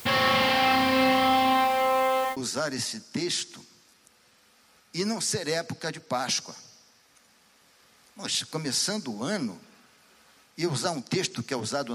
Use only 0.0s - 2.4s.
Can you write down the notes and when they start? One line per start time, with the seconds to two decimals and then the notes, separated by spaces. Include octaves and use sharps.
0.07 C4 C#5